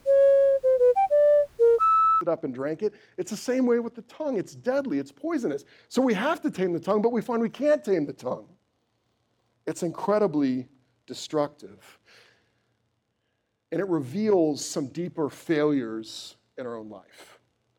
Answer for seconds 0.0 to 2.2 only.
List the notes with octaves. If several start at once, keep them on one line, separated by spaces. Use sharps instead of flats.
C#5
C5
B4
G5
D5
A#4
E6